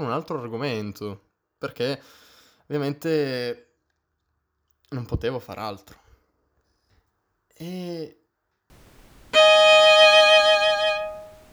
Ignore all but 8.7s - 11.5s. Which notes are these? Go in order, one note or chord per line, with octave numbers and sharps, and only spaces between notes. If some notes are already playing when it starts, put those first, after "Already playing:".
D#5 G#5